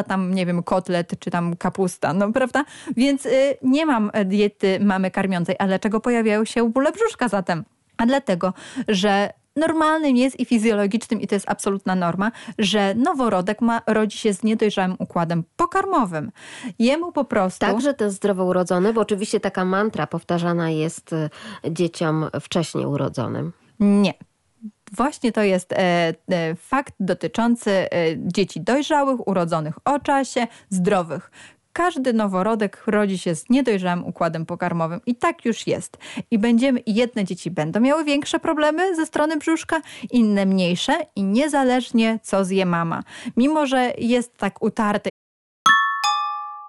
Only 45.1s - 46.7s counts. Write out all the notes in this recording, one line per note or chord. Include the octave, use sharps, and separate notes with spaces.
C#6 E6 A6
G#5 D6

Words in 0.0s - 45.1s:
tam, nie wiem, kotlet czy tam kapusta, no prawda? Więc y, nie mam diety mamy karmiącej. A dlaczego pojawiają się bóle brzuszka zatem? A dlatego, że normalnym jest i fizjologicznym, i to jest absolutna norma, że noworodek ma, rodzi się z niedojrzałym układem pokarmowym. Jemu po prostu. Także to zdrowo urodzony, bo oczywiście taka mantra powtarzana jest y, dzieciom wcześniej urodzonym. Nie. Właśnie to jest e, e, fakt dotyczący e, dzieci dojrzałych, urodzonych o czasie, zdrowych. Każdy noworodek rodzi się z niedojrzałym układem pokarmowym i tak już jest. I będziemy, jedne dzieci będą miały większe problemy ze strony brzuszka, inne mniejsze i niezależnie co zje mama. Mimo, że jest tak utarte